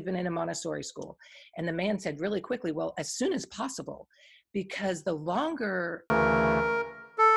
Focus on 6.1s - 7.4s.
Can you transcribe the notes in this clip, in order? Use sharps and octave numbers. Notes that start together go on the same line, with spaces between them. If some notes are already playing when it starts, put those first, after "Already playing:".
Already playing: D2 C#3 E3 A3 A#4
A4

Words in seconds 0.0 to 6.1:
been in a Montessori school? And the man said really quickly, well, as soon as possible, because the longer